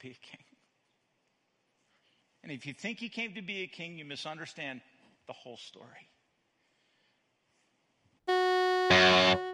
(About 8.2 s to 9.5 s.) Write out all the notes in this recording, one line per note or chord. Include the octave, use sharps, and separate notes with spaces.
F#4
F#2